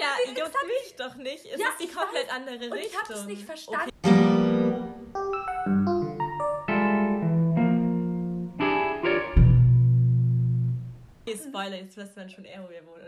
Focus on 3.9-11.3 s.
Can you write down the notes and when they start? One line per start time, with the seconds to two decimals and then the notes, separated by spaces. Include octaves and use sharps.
4.04 F3 G3 A#3 B3
5.15 G4
5.33 E6
5.48 F#5
5.66 G2
5.87 F4
6.02 D3
6.20 A#5
6.40 D5
6.68 G3 G#3 F4 A4 E5
7.22 E3
7.56 F3 A#3
8.60 D4 E4 G4 G#4
9.03 F4 G4 A#4 B4 C#5 D5
9.36 B2 F3